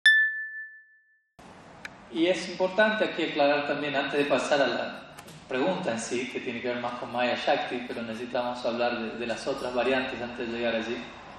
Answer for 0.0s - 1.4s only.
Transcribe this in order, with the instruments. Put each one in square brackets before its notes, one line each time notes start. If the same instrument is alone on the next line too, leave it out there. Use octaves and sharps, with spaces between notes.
[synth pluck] A6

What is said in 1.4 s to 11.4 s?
Y es importante aquí aclarar también, antes de pasar a la pregunta en sí, que tiene que ver más con Maya Shakti, pero necesitamos hablar de, las otras variantes antes de llegar allí.